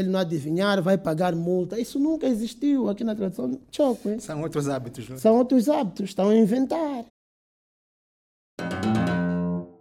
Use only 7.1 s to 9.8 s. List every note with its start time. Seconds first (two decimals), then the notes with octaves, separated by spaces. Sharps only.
8.59 F2
8.71 F#2
8.83 A2
8.95 F2
9.07 F2